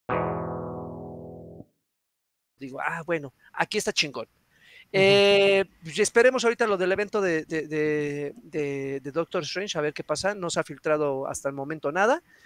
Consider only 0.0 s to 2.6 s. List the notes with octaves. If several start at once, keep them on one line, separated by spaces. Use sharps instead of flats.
E2 G#2 B2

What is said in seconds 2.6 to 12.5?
Digo, ah, bueno, aquí está chingón. Eh, pues esperemos ahorita lo del evento de, de, de- de- de Doctor Strange, a ver qué pasa. No se ha filtrado hasta el momento nada,